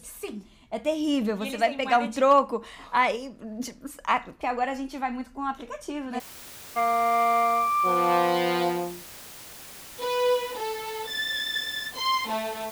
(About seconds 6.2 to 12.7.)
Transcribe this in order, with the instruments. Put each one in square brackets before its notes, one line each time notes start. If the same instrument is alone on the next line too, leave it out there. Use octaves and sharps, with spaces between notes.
[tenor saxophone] A#3 [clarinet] D6
[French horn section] F3 [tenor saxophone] B3
[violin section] B4
A4
A6
C6
A3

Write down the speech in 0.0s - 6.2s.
Sim. É terrível, você vai pegar um de- troco, aí. Tipo, porque agora a gente vai muito com o aplicativo, né?